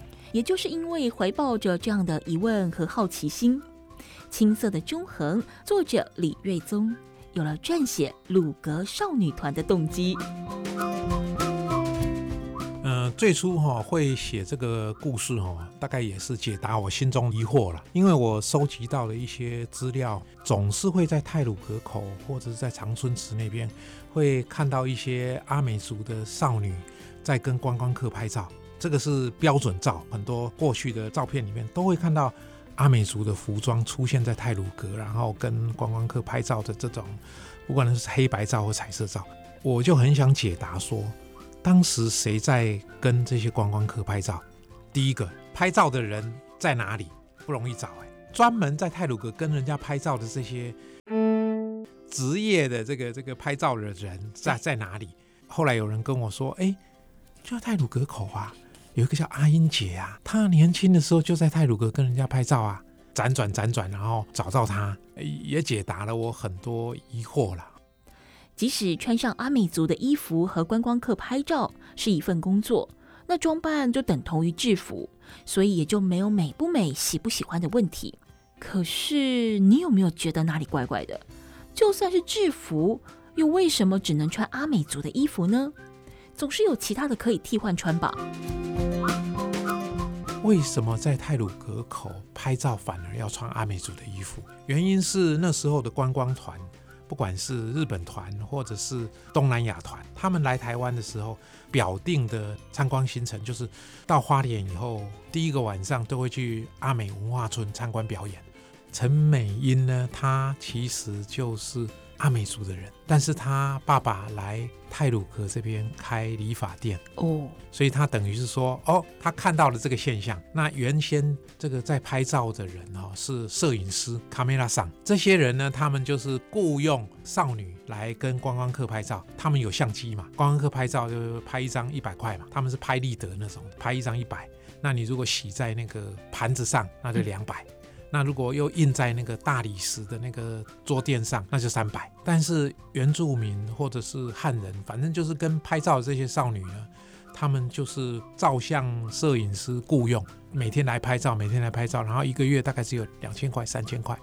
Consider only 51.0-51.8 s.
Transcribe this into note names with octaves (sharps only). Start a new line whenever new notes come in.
A3